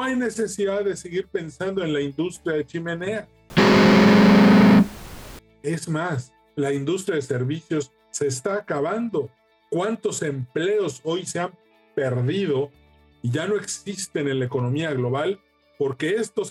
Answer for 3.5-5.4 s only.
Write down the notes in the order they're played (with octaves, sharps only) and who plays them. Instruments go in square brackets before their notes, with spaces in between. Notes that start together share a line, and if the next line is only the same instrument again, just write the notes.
[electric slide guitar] F#3 G#3 C4 F#4 G#4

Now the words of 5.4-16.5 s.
Es más, la industria de servicios se está acabando. ¿Cuántos empleos hoy se han perdido y ya no existen en la economía global? Porque estos